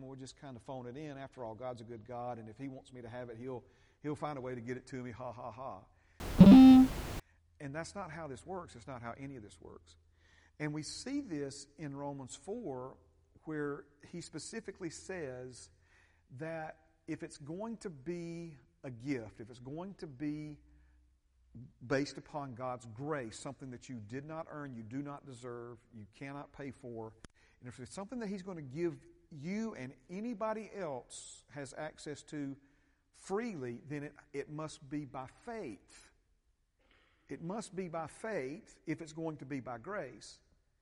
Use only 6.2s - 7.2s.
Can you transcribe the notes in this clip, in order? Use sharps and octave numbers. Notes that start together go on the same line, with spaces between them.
F#3
G3
C4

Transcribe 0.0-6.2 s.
going to just kind of phone it in. After all, God's a good God, and if He wants me to have it, He'll, he'll find a way to get it to me, ha, ha, ha.